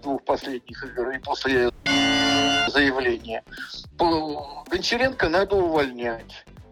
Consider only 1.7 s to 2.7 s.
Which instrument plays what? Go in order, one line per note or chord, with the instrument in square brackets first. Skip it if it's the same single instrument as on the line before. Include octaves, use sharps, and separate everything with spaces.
[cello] A2 D3 [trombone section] C#4 [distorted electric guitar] F5 [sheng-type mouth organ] F#6